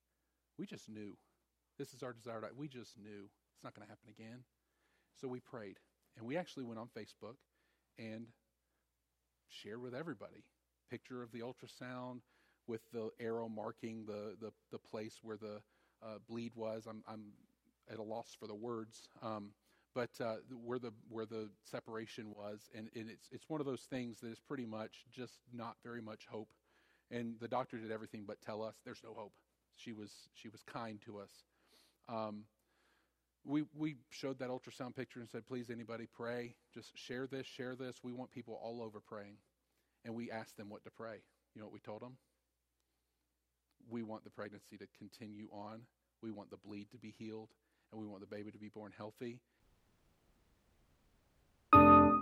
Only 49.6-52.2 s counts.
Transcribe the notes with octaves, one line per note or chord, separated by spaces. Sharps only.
F1 D4 D#6